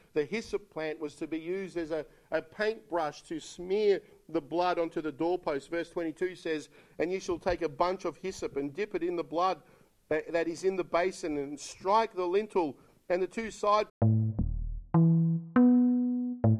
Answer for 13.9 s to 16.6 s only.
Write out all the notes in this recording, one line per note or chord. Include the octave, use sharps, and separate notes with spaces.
A2
D#1
E3
B3
A2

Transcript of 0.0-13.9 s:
the hyssop plant was to be used as a, a paintbrush to smear the blood onto the doorpost. Verse 22 says, And you shall take a bunch of hyssop and dip it in the blood that is in the basin, and strike the lintel and the two side